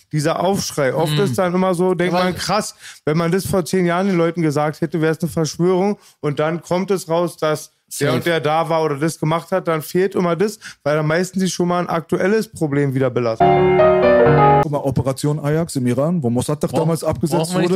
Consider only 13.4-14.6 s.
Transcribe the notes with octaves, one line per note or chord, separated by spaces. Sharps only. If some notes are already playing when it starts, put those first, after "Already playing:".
Already playing: D3 F#3 F5 G5
F#3
F#3 D#5
B3 D5
A#4
D3
G#4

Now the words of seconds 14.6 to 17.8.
Guck mal, Operation Ajax im Iran, wo Mossadegh Brauch- damals abgesetzt wir wurde.